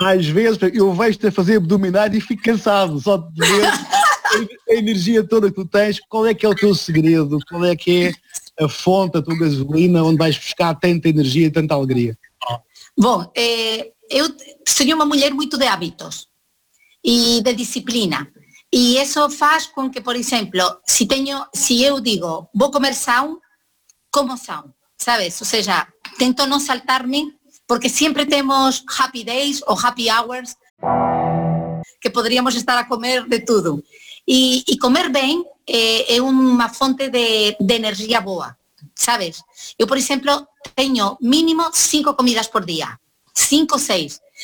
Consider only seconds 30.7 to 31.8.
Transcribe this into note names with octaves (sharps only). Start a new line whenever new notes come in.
E2 G2 B2 E3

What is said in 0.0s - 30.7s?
às vezes eu vejo-te a fazer abdominais e fico cansado só de ver a energia toda que tu tens. Qual é que é o teu segredo? Qual é que é a fonte, a tua gasolina, onde vais buscar tanta energia e tanta alegria? Bom, eh, eu sou uma mulher muito de hábitos e de disciplina. Y eso faz con que, por ejemplo, si teño, si eu digo, vou comer são, como são, sabes? O sea, tento non saltarme, porque sempre temos happy days ou happy hours